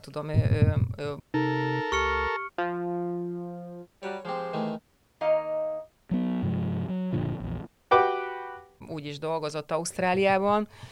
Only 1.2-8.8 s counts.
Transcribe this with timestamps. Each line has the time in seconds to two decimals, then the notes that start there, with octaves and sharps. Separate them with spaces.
1.34 C3 D#4 A4 A#4
1.92 C#2 G4 C#6 F6 C#7
2.58 F3
4.03 F#3 G3 C#5
4.25 F3 G#3 C4 G4 C5
4.53 D#3 E3 A3
5.21 D#3 A#3 D#4 D#5 F5
6.11 F#3 B3
6.43 G2 C3 F3 G#3
6.89 F#3
7.13 F#1 A#2 D3 F3
7.40 A#1 E2
7.91 F#4 G4 B4 G5 D6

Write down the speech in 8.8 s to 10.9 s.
úgy is dolgozott Ausztráliában,